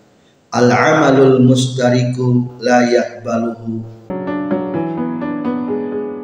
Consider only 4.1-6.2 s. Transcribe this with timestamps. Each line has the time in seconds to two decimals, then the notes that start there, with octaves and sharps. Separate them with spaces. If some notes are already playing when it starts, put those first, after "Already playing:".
Already playing: C#3 F#3 D4
4.27 D4
4.51 F#3
4.74 E3
4.97 B3
5.21 D4
5.45 B3
5.68 G#3
5.92 G#3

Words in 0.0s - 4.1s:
Al amalul mustariku la yaqbaluhu